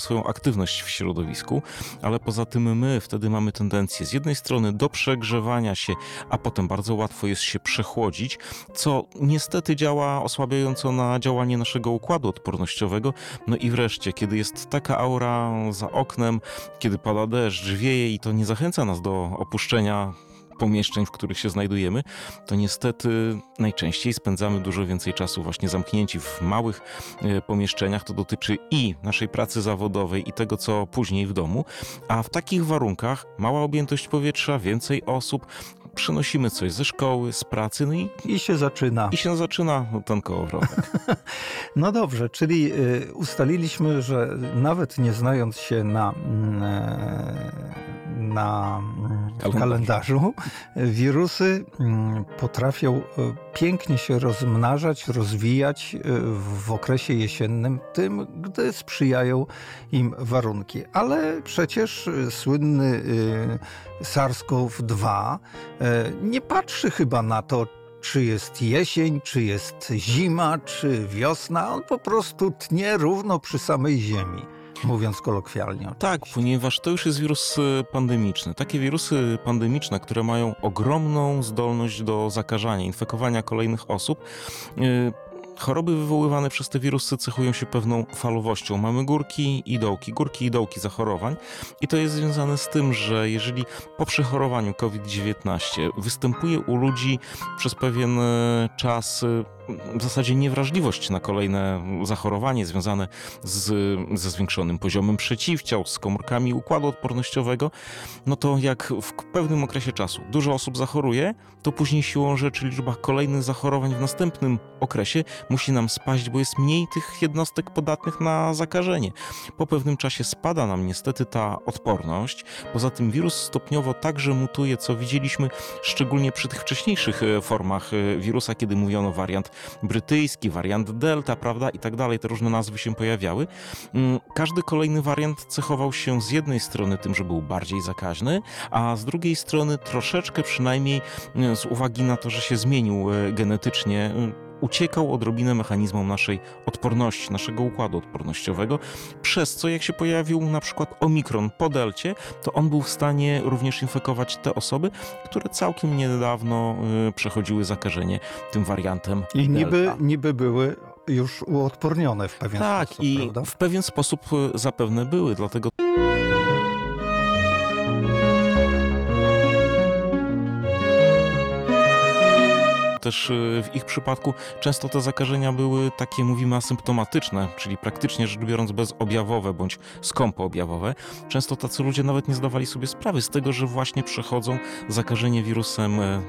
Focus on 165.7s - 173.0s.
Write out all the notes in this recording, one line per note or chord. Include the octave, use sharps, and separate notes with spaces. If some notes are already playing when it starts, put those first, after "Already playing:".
F4
A#1 B4
A#1
G#2
C#3
C#3
G#1
G#3 D#5
C#3
F#2
C#4
G#3
A#2
B1 C#5
G#3
G#3
C#2
C#2
C#2
A#2 C#5
A#2
C#4
A#1
F#3
A#1
C#4
A#2
C#4
F#2 C#5
G#3
D#3
C#2
C#3
C#3
B3 D#5
C#3
C#3
F#3
B3
B3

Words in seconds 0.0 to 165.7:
swoją aktywność w środowisku, ale poza tym my wtedy mamy tendencję z jednej strony do przegrzewania się, a potem bardzo łatwo jest się przechłodzić, co niestety działa osłabiająco na działanie naszego układu odpornościowego. No i wreszcie, kiedy jest taka aura za oknem, kiedy pada deszcz, wieje i to nie zachęca nas do opuszczenia pomieszczeń, w których się znajdujemy, to niestety najczęściej spędzamy dużo więcej czasu właśnie zamknięci w małych e, pomieszczeniach. To dotyczy i naszej pracy zawodowej, i tego, co później w domu. A w takich warunkach mała objętość powietrza, więcej osób, przynosimy coś ze szkoły, z pracy, no i, I się zaczyna. I się zaczyna ten kołowrotek. no dobrze, czyli y, ustaliliśmy, że nawet nie znając się na mm, e, na kalendarzu. Wirusy mm, potrafią e, pięknie się rozmnażać, rozwijać e, w okresie jesiennym, tym, gdy sprzyjają im warunki. Ale przecież e, słynny SARS-CoV-2 nie patrzy chyba na to, czy jest jesień, czy jest zima, czy wiosna. On po prostu tnie równo przy samej ziemi mówiąc kolokwialnie. Oczywiście. Tak, ponieważ to już jest wirus e, pandemiczny. Takie wirusy pandemiczne, które mają ogromną zdolność do zakażania, infekowania kolejnych osób, e, Choroby wywoływane przez te wirusy cechują się pewną falowością. Mamy górki i dołki, górki i dołki zachorowań i to jest związane z tym, że jeżeli po przechorowaniu COVID-19 występuje u ludzi przez pewien e, czas w zasadzie niewrażliwość na kolejne zachorowanie związane z, ze zwiększonym poziomem przeciwciał, z komórkami układu odpornościowego, no to jak w pewnym okresie czasu dużo osób zachoruje, to później siłą rzeczy liczba kolejnych zachorowań w następnym okresie musi nam spaść, bo jest mniej tych jednostek podatnych na zakażenie. Po pewnym czasie spada nam niestety ta odporność. Poza tym wirus stopniowo także mutuje, co widzieliśmy szczególnie przy tych wcześniejszych e, formach e, wirusa, kiedy mówiono wariant brytyjski, wariant Delta, prawda, i tak dalej, te różne nazwy się pojawiały. Mm, każdy kolejny wariant cechował się z jednej strony tym, że był bardziej zakaźny, a z drugiej strony troszeczkę przynajmniej mm, z uwagi na to, że się zmienił e, genetycznie, mm, uciekał odrobinę mechanizmom naszej odporności, naszego układu odpornościowego, przez co jak się pojawił na przykład omikron po delcie, to on był w stanie również infekować te osoby, które całkiem niedawno y, przechodziły zakażenie tym wariantem. I niby, niby były już uodpornione w pewien tak, sposób. Tak, i prawda? w pewien sposób e, zapewne były, dlatego